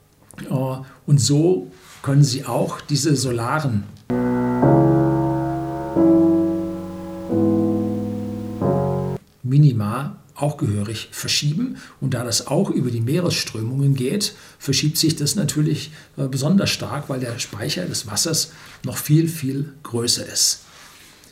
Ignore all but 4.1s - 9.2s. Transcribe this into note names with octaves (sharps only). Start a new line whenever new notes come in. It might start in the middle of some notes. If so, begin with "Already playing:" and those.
Already playing: B1 B2 B3
C#2 C#3 E3 C#4
F#2 E3 C#4 E4
G#2 E3 B3 E4
F#2 C#3 F#3